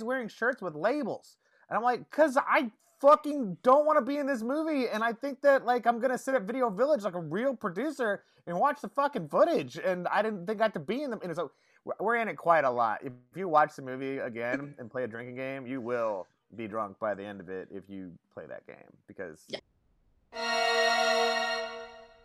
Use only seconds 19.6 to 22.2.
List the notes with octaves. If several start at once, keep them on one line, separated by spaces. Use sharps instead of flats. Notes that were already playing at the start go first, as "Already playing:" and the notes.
A#3 E5 F#5 C#6 F6 A#6